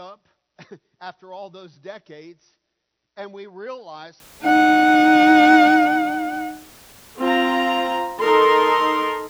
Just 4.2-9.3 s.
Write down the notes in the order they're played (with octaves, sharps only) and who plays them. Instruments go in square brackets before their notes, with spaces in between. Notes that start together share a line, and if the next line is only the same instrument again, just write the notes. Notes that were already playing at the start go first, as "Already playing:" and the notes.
[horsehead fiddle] D#4 F#5
[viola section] C4 F4 A#5
D#4 A4 A#4 C6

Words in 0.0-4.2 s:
up after all those decades and we realized